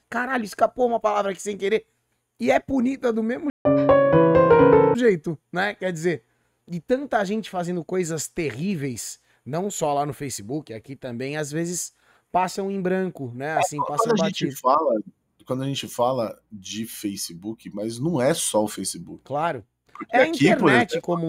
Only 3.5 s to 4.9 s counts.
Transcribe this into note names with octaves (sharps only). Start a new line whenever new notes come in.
C#3 D5
C#5
E3 B4
C5
A#4
C#3 B4
A4